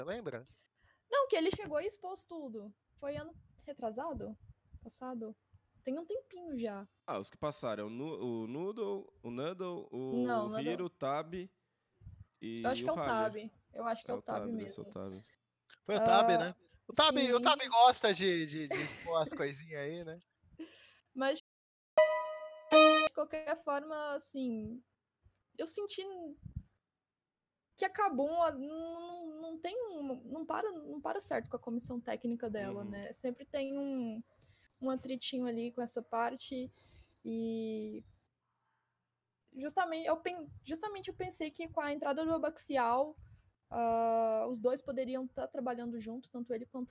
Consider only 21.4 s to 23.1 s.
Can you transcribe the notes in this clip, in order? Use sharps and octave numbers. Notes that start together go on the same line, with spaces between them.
D#5 B5
D#4 D#5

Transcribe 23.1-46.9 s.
de qualquer forma, assim, eu senti que acabou, não, não tem um, não para, não para certo com a comissão técnica dela, Uhum. né? Sempre tem um, um atritinho ali com essa parte e justamente eu, justamente eu pensei que com a entrada do Abaxial ah, os dois poderiam estar trabalhando junto, tanto ele quanto